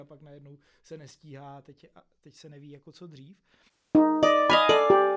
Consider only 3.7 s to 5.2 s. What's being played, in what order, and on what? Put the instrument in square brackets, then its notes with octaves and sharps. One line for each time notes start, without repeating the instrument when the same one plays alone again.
[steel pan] D#4
[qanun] D5 [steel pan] D#5
[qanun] D#5 F5 G#5 [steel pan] B5
[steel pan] A4 [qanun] D5
[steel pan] G4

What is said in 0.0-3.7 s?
pak najednou se nestíhá, teď, a teď se neví jako co dřív.